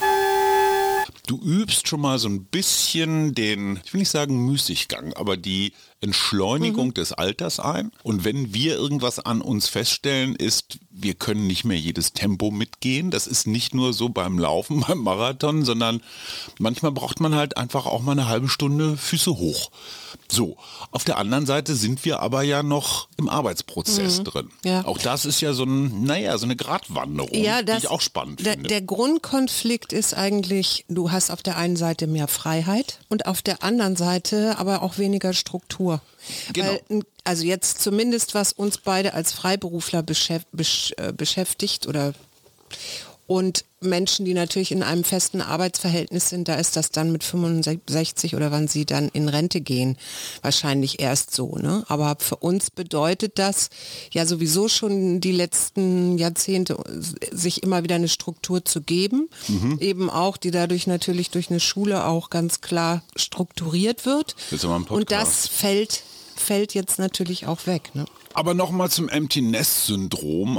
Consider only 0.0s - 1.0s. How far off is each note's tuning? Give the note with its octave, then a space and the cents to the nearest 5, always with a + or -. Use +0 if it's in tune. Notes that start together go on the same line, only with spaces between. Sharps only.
G4 +0 A5 -45